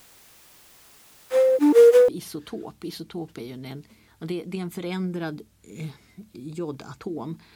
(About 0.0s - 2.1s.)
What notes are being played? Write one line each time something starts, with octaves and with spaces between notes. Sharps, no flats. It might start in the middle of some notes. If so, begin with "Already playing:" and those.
C5
D4
A#4
B4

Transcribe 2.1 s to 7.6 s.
isotop. Isotop är ju en, det, det är en förändrad eh, jodatom